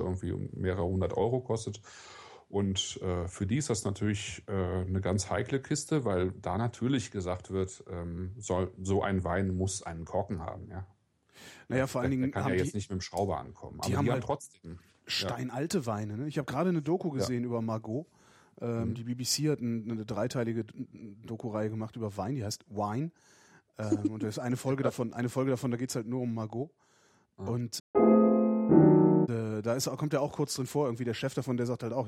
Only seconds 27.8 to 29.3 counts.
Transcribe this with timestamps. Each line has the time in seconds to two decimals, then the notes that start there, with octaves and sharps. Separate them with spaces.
27.95 A3 C4 F4 G#4 B4
28.69 D#3 F#3 A#3 D4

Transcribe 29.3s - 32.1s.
äh, da ist, kommt ja auch kurz drin vor, irgendwie der Chef davon, der sagt halt auch,